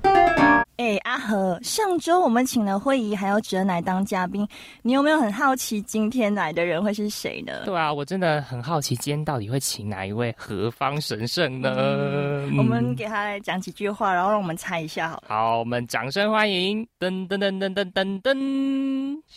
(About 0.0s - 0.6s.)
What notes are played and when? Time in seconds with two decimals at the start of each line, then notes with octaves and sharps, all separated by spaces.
0.04 G4
0.15 F4
0.27 E4
0.37 E3 G3 A#3 C#4 D4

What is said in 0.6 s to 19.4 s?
哎，阿和，上周我们请了慧仪还有哲乃当嘉宾，你有没有很好奇今天来的人会是谁呢？对啊，我真的很好奇，今天到底会请哪一位何方神圣呢？我们给他来讲几句话，然后让我们猜一下，好。好，我们掌声欢迎！噔噔噔噔噔噔噔！